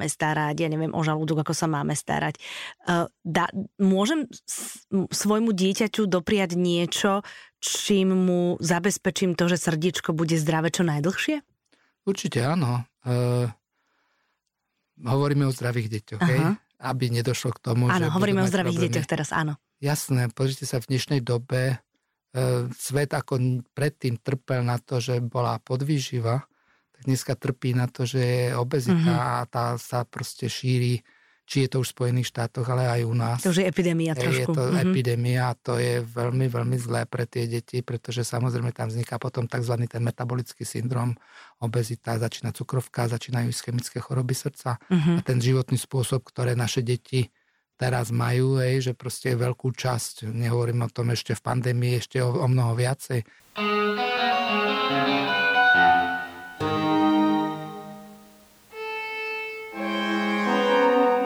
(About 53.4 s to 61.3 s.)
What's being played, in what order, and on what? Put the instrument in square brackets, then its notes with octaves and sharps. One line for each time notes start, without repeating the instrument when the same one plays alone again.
[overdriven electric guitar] G#3
B3
A#3
C#5
G#3
C4
C#3
G3
B4
F#5
F2
[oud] D#3 [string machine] G#3 A#6 [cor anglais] D#4 [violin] G5
[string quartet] A4
[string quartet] G#3 C#5 [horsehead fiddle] E4 [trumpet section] C5 G5
[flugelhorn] B3 [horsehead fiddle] C#4 A#5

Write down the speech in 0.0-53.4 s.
starať, ja neviem, o žalúdok, ako sa máme starať. E, da, môžem svojmu dieťaťu dopriať niečo, čím mu zabezpečím to, že srdiečko bude zdravé čo najdlhšie? Určite áno. E, hovoríme o zdravých deťoch, hej? aby nedošlo k tomu, áno, že... Áno, hovoríme o zdravých problémy. deťoch teraz, áno. Jasné, pozrite sa, v dnešnej dobe e, svet ako predtým trpel na to, že bola podvýživa, tak dneska trpí na to, že je obezita mm-hmm. a tá sa proste šíri, či je to už v Spojených štátoch, ale aj u nás. To už je epidémia trošku. Je to mm-hmm. epidémia a to je veľmi, veľmi zlé pre tie deti, pretože samozrejme tam vzniká potom tzv. ten metabolický syndrom, obezita, začína cukrovka, začínajú ischemické choroby srdca mm-hmm. a ten životný spôsob, ktoré naše deti teraz majú, hej, že proste veľkú časť, nehovorím o tom ešte v pandémii, ešte o, o mnoho viacej,